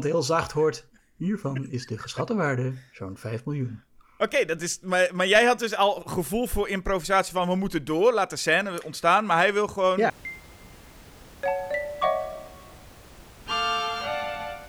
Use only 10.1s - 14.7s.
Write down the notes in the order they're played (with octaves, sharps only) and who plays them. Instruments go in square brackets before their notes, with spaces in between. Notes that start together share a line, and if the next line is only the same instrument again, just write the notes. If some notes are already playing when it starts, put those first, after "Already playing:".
[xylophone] C7
C#5 F#5 A5
D5 B6
C#5 D#5 E5 F#5 C#6 D6
[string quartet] A4 F5 A5 D6 F6 G6
D5 F5 F#5 A5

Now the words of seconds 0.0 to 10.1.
heel zacht hoort. Hiervan is de geschatte waarde zo'n 5 miljoen. Oké, dat is. Maar, maar jij had dus al gevoel voor improvisatie van we moeten door, laat de scène ontstaan. Maar hij wil gewoon Ja.